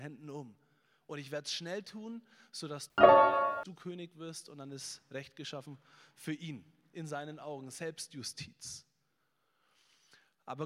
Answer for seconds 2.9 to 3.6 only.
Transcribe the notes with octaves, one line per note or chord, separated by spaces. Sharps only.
C#5 D#5 A5 C#6 F6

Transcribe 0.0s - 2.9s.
Händen um. Und ich werde es schnell tun, sodass